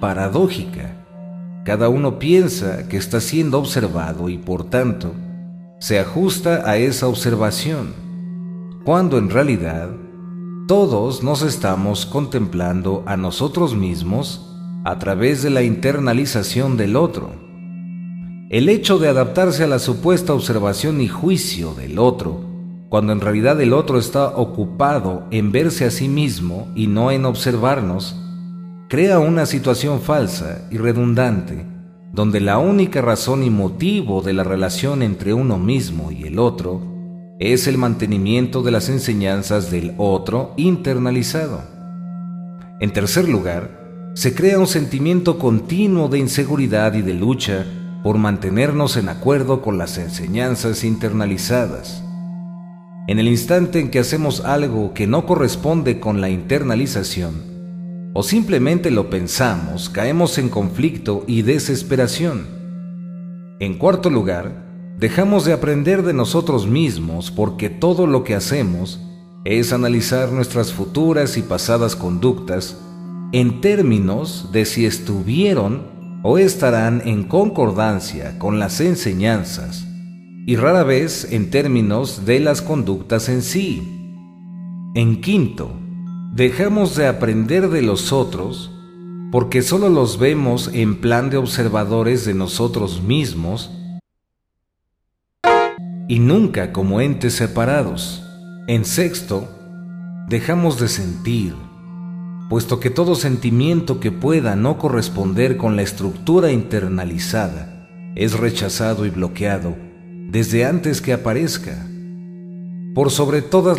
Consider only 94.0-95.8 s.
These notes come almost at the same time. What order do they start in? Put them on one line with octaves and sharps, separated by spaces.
F4 A#4 G#4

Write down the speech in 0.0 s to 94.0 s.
paradójica. Cada uno piensa que está siendo observado y por tanto se ajusta a esa observación, cuando en realidad todos nos estamos contemplando a nosotros mismos a través de la internalización del otro. El hecho de adaptarse a la supuesta observación y juicio del otro, cuando en realidad el otro está ocupado en verse a sí mismo y no en observarnos, crea una situación falsa y redundante, donde la única razón y motivo de la relación entre uno mismo y el otro es el mantenimiento de las enseñanzas del otro internalizado. En tercer lugar, se crea un sentimiento continuo de inseguridad y de lucha por mantenernos en acuerdo con las enseñanzas internalizadas. En el instante en que hacemos algo que no corresponde con la internalización, o simplemente lo pensamos, caemos en conflicto y desesperación. En cuarto lugar, dejamos de aprender de nosotros mismos porque todo lo que hacemos es analizar nuestras futuras y pasadas conductas en términos de si estuvieron o estarán en concordancia con las enseñanzas y rara vez en términos de las conductas en sí. En quinto, dejamos de aprender de los otros porque solo los vemos en plan de observadores de nosotros mismos